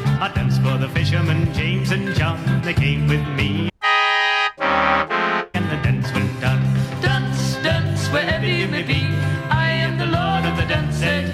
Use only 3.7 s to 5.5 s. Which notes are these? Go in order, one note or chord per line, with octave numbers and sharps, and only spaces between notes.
G#4 D#5 G5 A#5 B5
D#2 D#3 G3 C4 C#4
F3 G#3 A3 C4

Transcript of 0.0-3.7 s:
I danced for the fishermen, James and John. They came with me